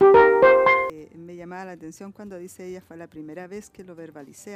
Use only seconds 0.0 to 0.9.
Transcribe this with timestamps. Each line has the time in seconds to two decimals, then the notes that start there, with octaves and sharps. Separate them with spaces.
0.01 G4
0.14 A#4
0.42 C5
0.66 C6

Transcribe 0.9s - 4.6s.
eh, me llamaba la atención cuando dice ella, fue la primera vez que lo verbalicé